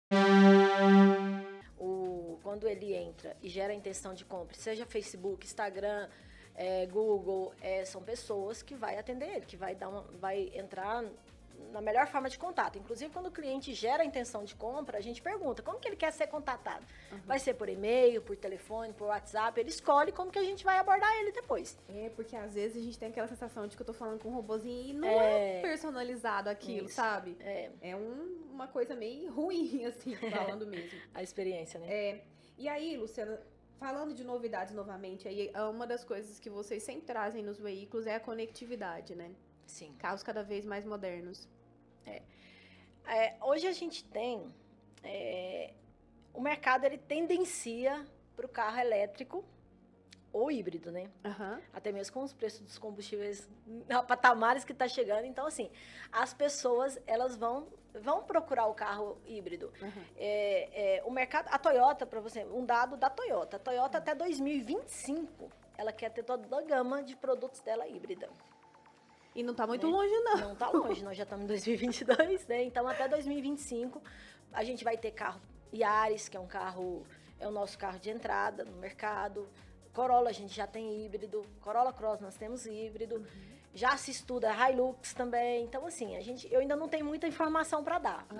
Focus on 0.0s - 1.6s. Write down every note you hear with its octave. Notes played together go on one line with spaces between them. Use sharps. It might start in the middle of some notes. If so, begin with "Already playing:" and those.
G3 G4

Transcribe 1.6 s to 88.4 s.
O, quando ele entra e gera a intenção de compra, seja Facebook, Instagram, é, Google, é, são pessoas que vai atender ele, que vai, dar uma, vai entrar na melhor forma de contato. Inclusive, quando o cliente gera a intenção de compra, a gente pergunta como que ele quer ser contatado. Uhum. Vai ser por e-mail, por telefone, por WhatsApp. Ele escolhe como que a gente vai abordar ele depois. É, porque às vezes a gente tem aquela sensação de que eu tô falando com um robozinho e não é, é personalizado aquilo, Isso. sabe? É, é um, uma coisa meio ruim, assim, falando mesmo. a experiência, né? É. E aí, Luciana, falando de novidades novamente, aí uma das coisas que vocês sempre trazem nos veículos é a conectividade, né? Sim. Carros cada vez mais modernos. É. É, hoje a gente tem. É, o mercado ele tendencia para o carro elétrico ou híbrido, né? Uhum. Até mesmo com os preços dos combustíveis a patamares que está chegando. Então, assim, as pessoas elas vão vão procurar o carro híbrido. Uhum. É, é, o mercado, a Toyota, para você, um dado da Toyota. A Toyota até 2025 ela quer ter toda a gama de produtos dela híbrida. E não está muito né? longe, não. Não está longe, nós já estamos em 2022, né? Então, até 2025, a gente vai ter carro Yaris, que é um carro, é o nosso carro de entrada no mercado. Corolla a gente já tem híbrido, Corolla Cross nós temos híbrido. Uhum. Já se estuda Hilux também. Então, assim, a gente, eu ainda não tenho muita informação para dar, uhum.